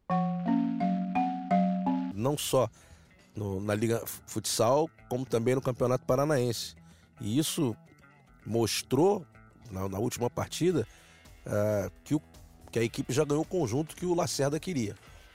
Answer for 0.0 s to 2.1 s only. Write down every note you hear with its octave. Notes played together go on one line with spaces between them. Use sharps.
F3 F#5
A#3 C#4
F#3 F5
C4 F#5
F#3 F5
C4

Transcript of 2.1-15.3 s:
Não só no, na Liga Futsal, como também no Campeonato Paranaense. E isso mostrou, na, na última partida, uh, que, o, que a equipe já ganhou o conjunto que o Lacerda queria.